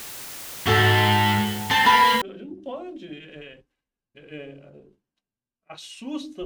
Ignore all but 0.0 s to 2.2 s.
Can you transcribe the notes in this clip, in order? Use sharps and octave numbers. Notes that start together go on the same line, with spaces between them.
G#2 F#4 A4 A5
C4 A5
A#3 B4 B5